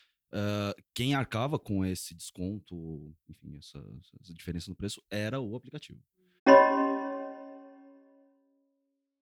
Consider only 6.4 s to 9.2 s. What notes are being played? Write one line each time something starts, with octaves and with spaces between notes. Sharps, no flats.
C#4 G4 C#5 D#5 B5 C6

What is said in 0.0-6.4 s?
eh, quem arcava com esse desconto, enfim, essa, essa diferença no preço, era o aplicativo.